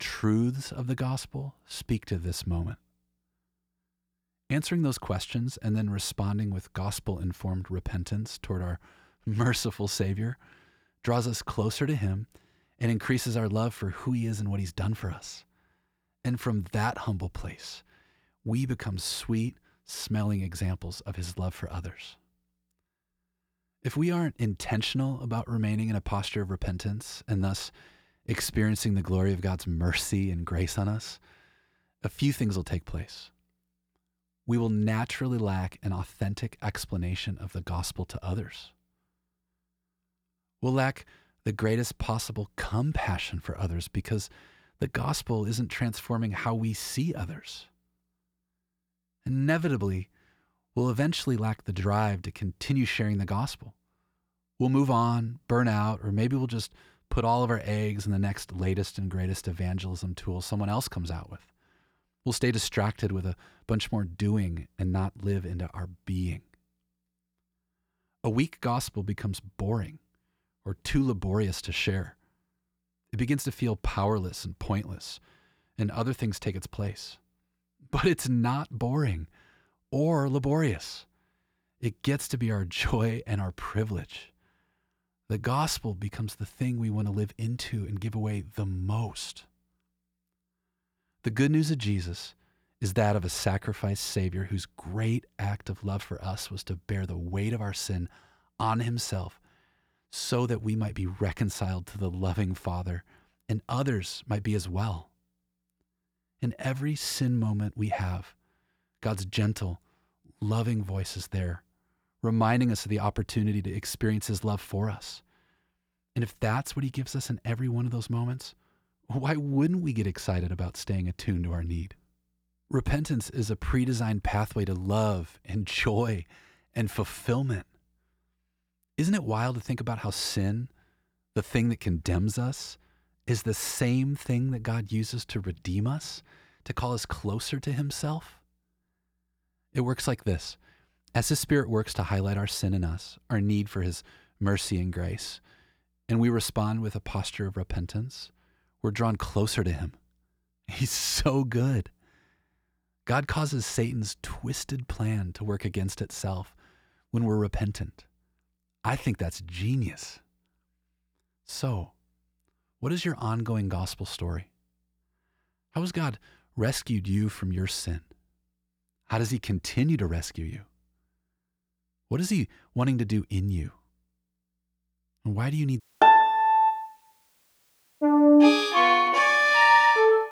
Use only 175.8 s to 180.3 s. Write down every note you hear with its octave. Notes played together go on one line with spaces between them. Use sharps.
A5
D4
G#4 D6
B3 F4 C#6
D5 G#5
A#5
A4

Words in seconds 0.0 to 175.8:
truths of the gospel speak to this moment? Answering those questions and then responding with gospel informed repentance toward our merciful Savior draws us closer to Him and increases our love for who He is and what He's done for us. And from that humble place, we become sweet, smelling examples of His love for others. If we aren't intentional about remaining in a posture of repentance and thus experiencing the glory of God's mercy and grace on us, a few things will take place. We will naturally lack an authentic explanation of the gospel to others. We'll lack the greatest possible compassion for others because the gospel isn't transforming how we see others. Inevitably, we'll eventually lack the drive to continue sharing the gospel. We'll move on, burn out, or maybe we'll just put all of our eggs in the next latest and greatest evangelism tool someone else comes out with. We'll stay distracted with a bunch more doing and not live into our being. A weak gospel becomes boring or too laborious to share. It begins to feel powerless and pointless, and other things take its place. But it's not boring or laborious. It gets to be our joy and our privilege. The gospel becomes the thing we want to live into and give away the most. The good news of Jesus is that of a sacrificed Savior whose great act of love for us was to bear the weight of our sin on himself so that we might be reconciled to the loving Father and others might be as well. In every sin moment we have, God's gentle, loving voice is there reminding us of the opportunity to experience His love for us. And if that's what He gives us in every one of those moments, why wouldn't we get excited about staying attuned to our need? Repentance is a pre designed pathway to love and joy and fulfillment. Isn't it wild to think about how sin, the thing that condemns us, is the same thing that God uses to redeem us, to call us closer to Himself? It works like this as His Spirit works to highlight our sin in us, our need for His mercy and grace, and we respond with a posture of repentance, we're drawn closer to Him. He's so good. God causes Satan's twisted plan to work against itself when we're repentant. I think that's genius. So, what is your ongoing gospel story? How has God rescued you from your sin? How does He continue to rescue you? What is He wanting to do in you? And why do you need